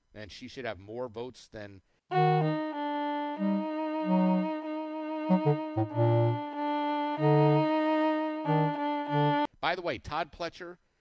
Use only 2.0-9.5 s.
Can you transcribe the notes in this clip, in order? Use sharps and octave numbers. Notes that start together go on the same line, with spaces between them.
D#3 F#4
D#4
D4
G3 D#4
F#3
D#4
F#3
D3
A2
A#2 D4
D4
D3 D#4
D#3 D4
D4
D3 D4